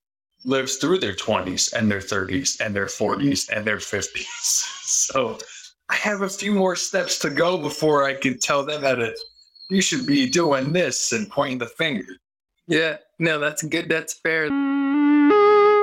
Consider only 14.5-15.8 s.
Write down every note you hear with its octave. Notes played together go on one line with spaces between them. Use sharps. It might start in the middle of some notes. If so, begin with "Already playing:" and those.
Already playing: C#4
D4
G#4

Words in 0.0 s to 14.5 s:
lived through their 20s and their 30s and their 40s and their 50s. So I have a few more steps to go before I can tell them that you should be doing this and pointing the finger. Yeah, no, that's good. That's fair.